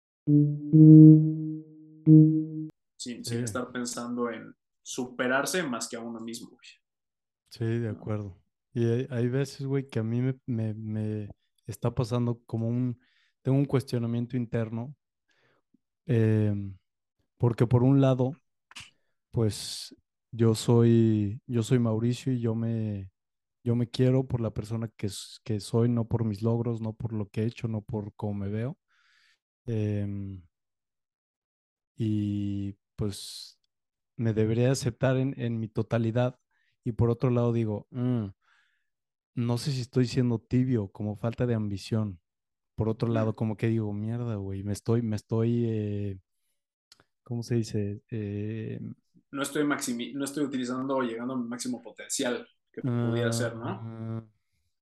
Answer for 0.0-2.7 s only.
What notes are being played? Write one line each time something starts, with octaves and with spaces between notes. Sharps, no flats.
D3
D#3
D#3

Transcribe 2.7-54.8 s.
sin, sin estar pensando en superarse más que a uno mismo, güey. sí, de ¿no? acuerdo. Y hay, hay veces, güey, que a mí me, me, me está pasando como un, tengo un cuestionamiento interno, em, porque por un lado, pues yo soy, yo soy Mauricio y yo me, yo me quiero por la persona que, que soy, no por mis logros, no por lo que he hecho, no por cómo me veo. Em, y pues me debería aceptar en, en mi totalidad. Y por otro lado digo, "Mm, no sé si estoy siendo tibio, como falta de ambición. Por otro lado, como que digo, mierda, güey, me estoy, me estoy, eh, ¿cómo se dice? Eh, No estoy, maximi no estoy utilizando o llegando a mi máximo potencial que pudiera ser, ¿no? ah,